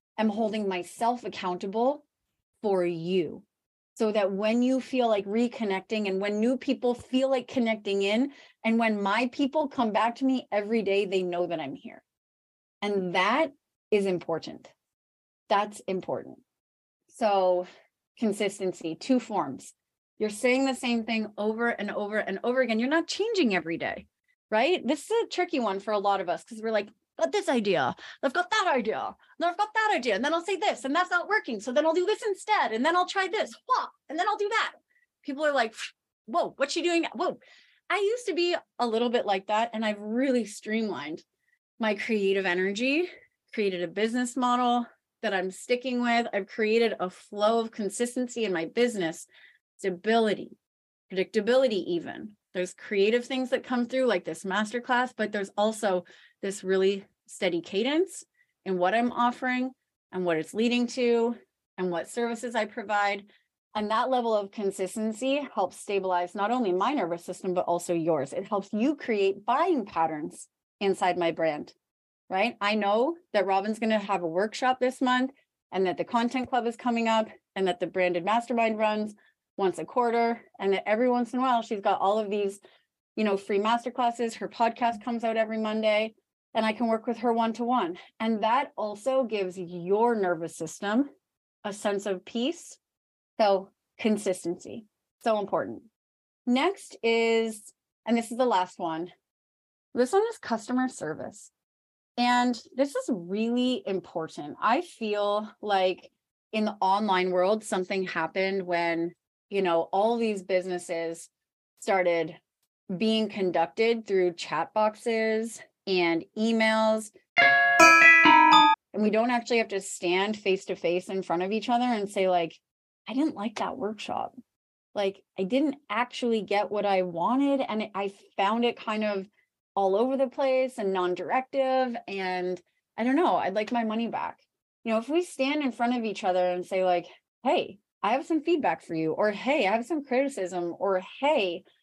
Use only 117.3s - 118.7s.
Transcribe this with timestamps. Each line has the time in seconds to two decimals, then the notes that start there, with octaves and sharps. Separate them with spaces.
117.38 C#5 F5
117.80 E4 G#6 D7 D#7
118.01 E5 D#7
118.25 D#4 B5
118.52 A5 D#6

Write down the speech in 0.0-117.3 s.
am holding myself accountable for you. So that when you feel like reconnecting and when new people feel like connecting in, and when my people come back to me every day, they know that I'm here. And that is important. That's important. So, consistency, two forms you're saying the same thing over and over and over again. You're not changing every day, right? This is a tricky one for a lot of us because we're like, got this idea, I've got that idea, then I've got that idea, and then I'll say this, and that's not working. So then I'll do this instead, and then I'll try this, and then I'll do that. People are like, whoa, what's she doing? Whoa. I used to be a little bit like that, and I've really streamlined my creative energy, created a business model that I'm sticking with. I've created a flow of consistency in my business stability, predictability, even. There's creative things that come through, like this masterclass, but there's also this really steady cadence in what I'm offering and what it's leading to and what services I provide. And that level of consistency helps stabilize not only my nervous system, but also yours. It helps you create buying patterns inside my brand, right? I know that Robyn's going to have a workshop this month and that the content club is coming up and that the branded mastermind runs once a quarter. And that every once in a while, she's got all of these, you know, free masterclasses. Her podcast comes out every Monday, and I can work with her one to one. And that also gives your nervous system a sense of peace. So, consistency, so important. Next is, and this is the last one. This one is customer service. And this is really important. I feel like in the online world, something happened when you know, all these businesses started being conducted through chat boxes and emails.